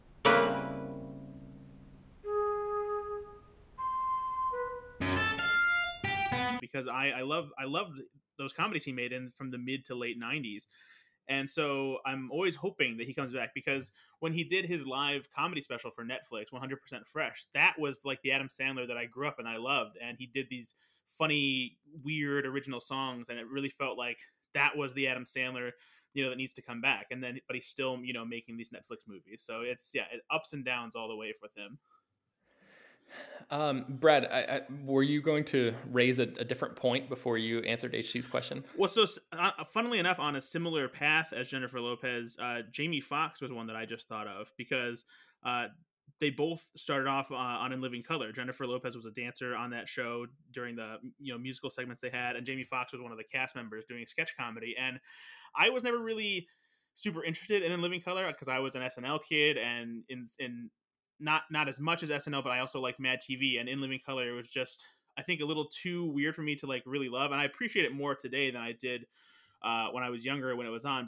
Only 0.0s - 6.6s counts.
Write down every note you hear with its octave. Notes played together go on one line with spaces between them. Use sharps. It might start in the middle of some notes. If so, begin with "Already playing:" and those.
C#3 G3 A#3 C4 E4 B4
G#4
C6
B4
F#2
A4
F5
G4
B3